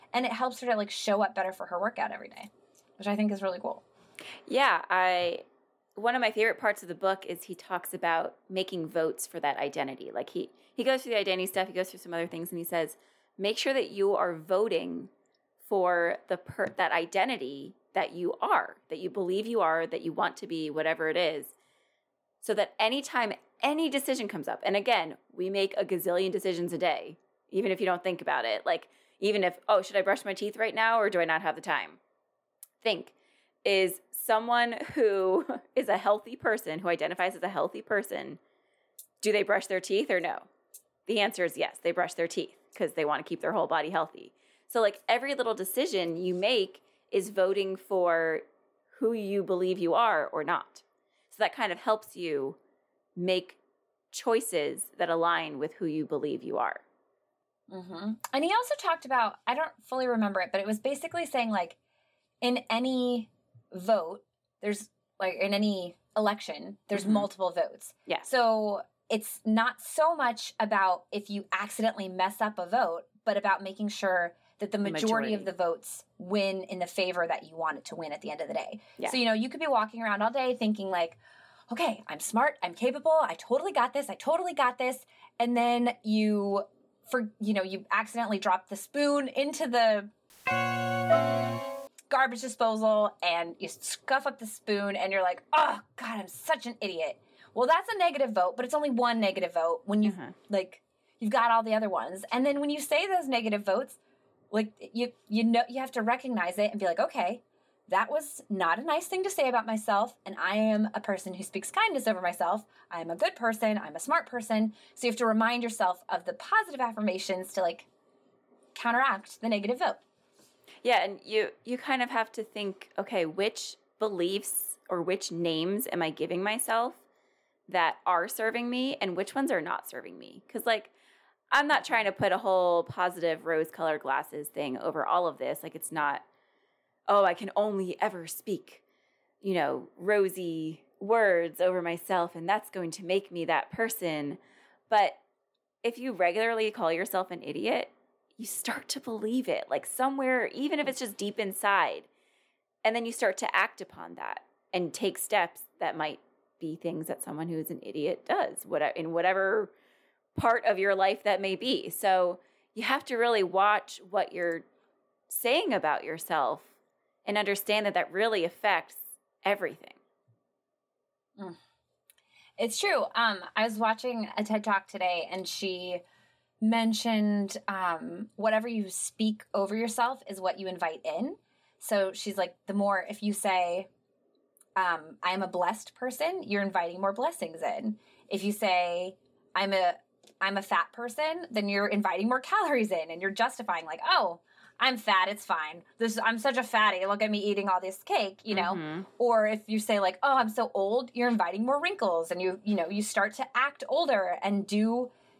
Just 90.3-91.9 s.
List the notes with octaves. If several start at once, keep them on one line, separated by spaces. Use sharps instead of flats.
A#2 C5 C#5 F#5
C4 C#4 C#5 E5 E6